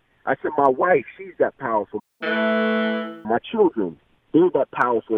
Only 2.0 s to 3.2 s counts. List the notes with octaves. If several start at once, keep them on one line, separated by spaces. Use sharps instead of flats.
E3 A3